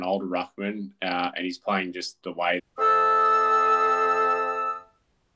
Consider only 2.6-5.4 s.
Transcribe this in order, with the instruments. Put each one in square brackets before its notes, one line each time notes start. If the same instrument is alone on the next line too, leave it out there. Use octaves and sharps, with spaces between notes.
[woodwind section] F2 C4 E5 A5 D#6 E6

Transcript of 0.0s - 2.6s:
older ruckman, uh, and he's playing just the way